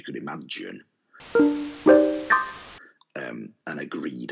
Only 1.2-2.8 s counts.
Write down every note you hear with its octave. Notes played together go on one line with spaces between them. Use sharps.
D4 A#4
D#4 G4 C5 D5
C6 D6 D#6 G6 A6 A#6